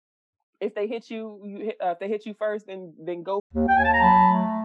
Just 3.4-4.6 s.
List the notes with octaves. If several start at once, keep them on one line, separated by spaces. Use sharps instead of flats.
D#2
G5
D#2 G#5
A5
A#5
F#3 A5 B5
A3